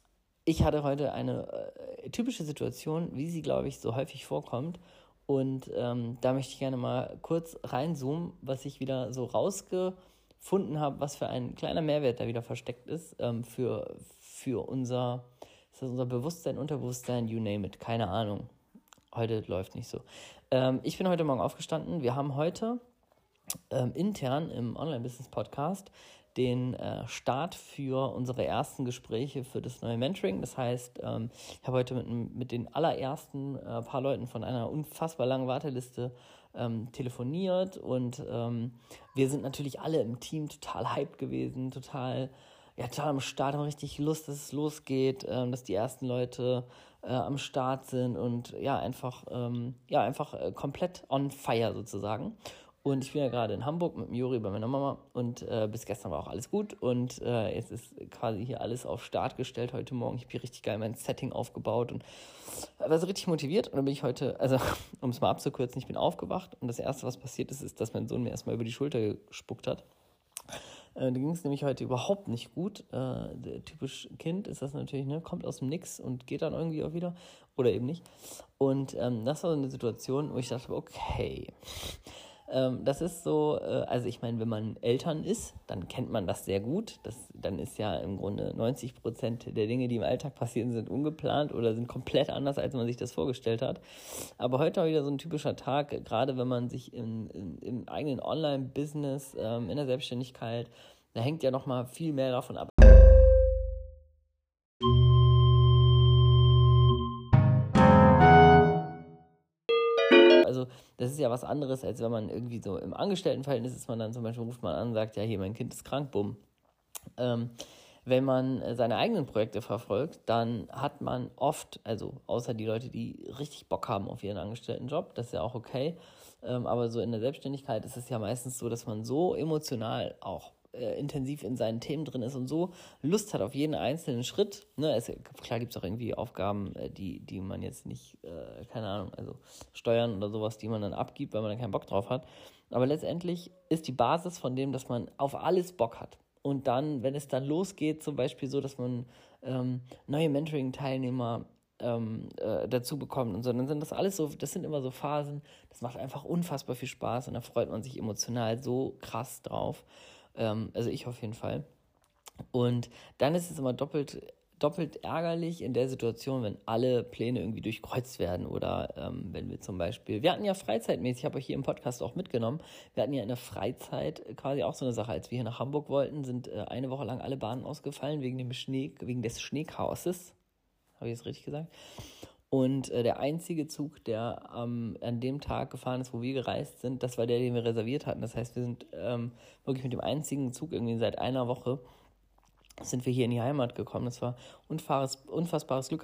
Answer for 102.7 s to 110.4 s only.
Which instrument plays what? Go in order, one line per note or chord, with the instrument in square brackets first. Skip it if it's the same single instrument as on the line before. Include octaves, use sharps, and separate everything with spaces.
[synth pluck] G1 D2 C5
[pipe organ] D#2 B2 C6
[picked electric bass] G#2 C3 D#3
[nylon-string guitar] E2 C#3 [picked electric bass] G2 F#3 G#3 [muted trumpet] C4
[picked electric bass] D#3 E3 [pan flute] G#4 [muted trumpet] F#5
[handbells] A#4
C#5 E5 B6
C4 D4 F4 A4 C#5
A4 D#5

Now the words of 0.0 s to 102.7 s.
ich hatte heute eine äh, typische Situation, wie sie, glaube ich, so häufig vorkommt. Und ähm, da möchte ich gerne mal kurz reinzoomen, was ich wieder so rausgefunden habe, was für ein kleiner Mehrwert da wieder versteckt ist ähm, für, für unser, ist das unser Bewusstsein, Unterbewusstsein, you name it, keine Ahnung. Heute läuft nicht so. Ähm, ich bin heute Morgen aufgestanden. Wir haben heute ähm, intern im Online-Business-Podcast den äh, Start für unsere ersten Gespräche für das neue Mentoring. Das heißt, ähm, ich habe heute mit, mit den allerersten äh, paar Leuten von einer unfassbar langen Warteliste ähm, telefoniert und ähm, wir sind natürlich alle im Team total hyped gewesen, total ja, total am Start, haben richtig Lust, dass es losgeht, ähm, dass die ersten Leute äh, am Start sind und ja, einfach, ähm, ja, einfach äh, komplett on fire sozusagen. Und ich bin ja gerade in Hamburg mit dem Juri bei meiner Mama und äh, bis gestern war auch alles gut und äh, jetzt ist quasi hier alles auf Start gestellt heute Morgen. Ich habe hier richtig geil mein Setting aufgebaut und war so richtig motiviert und dann bin ich heute, also um es mal abzukürzen, ich bin aufgewacht und das erste, was passiert ist, ist, dass mein Sohn mir erstmal über die Schulter gespuckt hat. Äh, da ging es nämlich heute überhaupt nicht gut. Äh, typisch Kind ist das natürlich, ne, kommt aus dem Nix und geht dann irgendwie auch wieder oder eben nicht. Und ähm, das war so eine Situation, wo ich dachte, okay, ähm, das ist so, äh, also ich meine, wenn man Eltern ist, dann kennt man das sehr gut. Das, dann ist ja im Grunde 90 Prozent der Dinge, die im Alltag passieren, sind ungeplant oder sind komplett anders, als man sich das vorgestellt hat. Aber heute war wieder so ein typischer Tag, gerade wenn man sich in, in, im eigenen Online-Business, ähm, in der Selbstständigkeit, da hängt ja noch mal viel mehr davon ab.